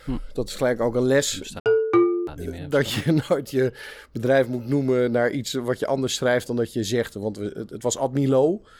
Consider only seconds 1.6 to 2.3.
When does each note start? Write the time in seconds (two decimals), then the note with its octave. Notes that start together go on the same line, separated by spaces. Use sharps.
1.66 A4
1.93 F4